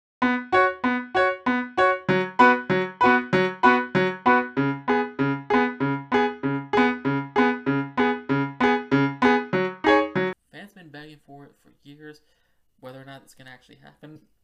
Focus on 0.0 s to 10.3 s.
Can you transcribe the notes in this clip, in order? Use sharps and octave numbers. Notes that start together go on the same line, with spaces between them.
B3
F#4 C#5
B3
F#4 C#5
B3
F#4 C#5
F#3
B3 F#4 B4
F#3
B3 F#4 B4
F#3
B3 F#4 B4
F#3
B3 F#4 B4
C#3
B3 G#4
C#3
B3 G#4
C#3
B3 G#4
C#3
B3 G#4
C#3
B3 G#4
C#3
B3 G#4
C#3
B3 G#4
C#3
B3 G#4
F#3
D#4 G#4 C#5
F#3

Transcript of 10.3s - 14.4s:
fans been begging for it for years. Whether or not it's gonna actually happen